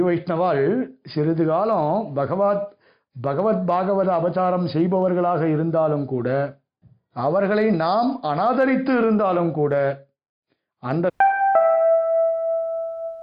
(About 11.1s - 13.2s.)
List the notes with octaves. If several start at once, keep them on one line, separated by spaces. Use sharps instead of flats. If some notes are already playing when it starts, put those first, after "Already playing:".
G5
E5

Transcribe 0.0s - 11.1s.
வைஷ்ணவால் சிறிது காலம் பகவத் பகவத் பாகவத அபச்சாரம் செய்பவர்களாக இருந்தாலும் கூட அவர்களை நாம் அனாதரித்து இருந்தாலும் கூட அந்த